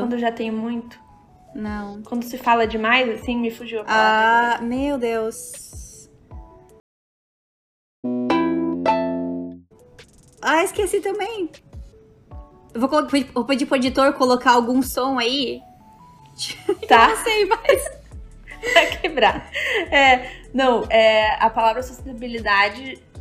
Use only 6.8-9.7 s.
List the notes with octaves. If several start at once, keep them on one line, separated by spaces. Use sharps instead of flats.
B2
F2 E4 G5
E5 A5